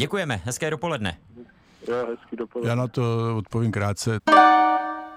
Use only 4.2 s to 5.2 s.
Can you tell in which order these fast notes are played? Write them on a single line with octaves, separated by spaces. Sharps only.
D#4 D5 F#5